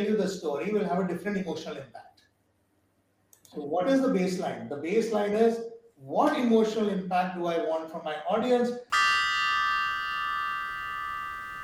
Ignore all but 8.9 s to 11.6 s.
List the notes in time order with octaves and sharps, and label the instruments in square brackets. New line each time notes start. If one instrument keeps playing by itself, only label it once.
[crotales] D6 D#6 F6 G6 A6 B6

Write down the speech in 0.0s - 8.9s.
you the story will have a different emotional impact. So, what is the baseline? The baseline is what emotional impact do I want from my audience?